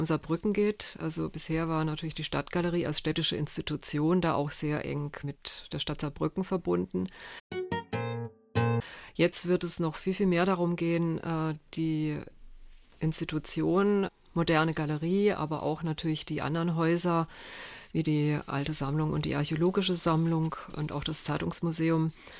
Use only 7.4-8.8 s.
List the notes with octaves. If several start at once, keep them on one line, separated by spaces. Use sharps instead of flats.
F#4
A#4
A#2 C5
A#2 C5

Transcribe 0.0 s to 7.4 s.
Saarbrücken geht. Also bisher war natürlich die Stadtgalerie als städtische Institution da auch sehr eng mit der Stadt Saarbrücken verbunden.